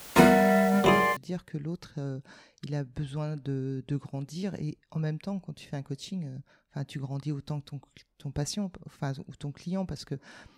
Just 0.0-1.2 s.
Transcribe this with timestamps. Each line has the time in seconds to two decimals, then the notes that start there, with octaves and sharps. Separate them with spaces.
0.16 F2 E3 G3 B3 A#4 E5 F#5
0.84 F#3 E4 G#4 D5 G#5 C6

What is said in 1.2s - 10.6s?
dire que l'autre, euh, il a besoin de, de, grandir. Et en même temps, quand tu fais un coaching, euh, enfin, tu grandis autant que ton, ton patient, enfin, ou ton client, parce que